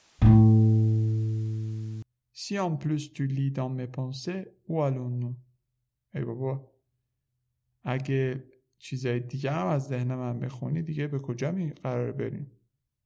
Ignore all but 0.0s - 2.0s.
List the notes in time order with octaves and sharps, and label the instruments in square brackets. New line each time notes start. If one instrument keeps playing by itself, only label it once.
[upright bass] A2 A3